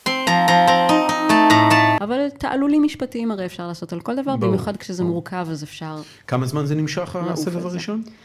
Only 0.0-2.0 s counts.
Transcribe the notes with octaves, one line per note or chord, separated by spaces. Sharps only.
C4 C6
F3 A#5
F3 A#5
C4 A#5
D#4
D#4
A3 A5
A2 A#5
A3 A5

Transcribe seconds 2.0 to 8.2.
אבל תעלולים משפטיים הרי אפשר לעשות על כל דבר, ברור, במיוחד כשזה ברור. מורכב, אז אפשר כמה זמן זה נמשך הסבב על זה.